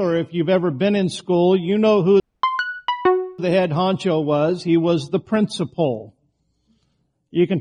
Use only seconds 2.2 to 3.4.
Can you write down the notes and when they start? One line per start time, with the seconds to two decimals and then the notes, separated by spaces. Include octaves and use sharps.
2.43 C6
2.59 F#6
2.88 B5
3.05 F#4